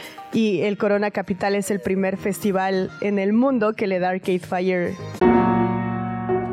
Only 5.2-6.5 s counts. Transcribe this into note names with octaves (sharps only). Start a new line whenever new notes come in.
A#2 F#3 F#4
F#4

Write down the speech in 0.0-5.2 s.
Y el Corona Capital es el primer festival en el mundo que le da Arcade Fire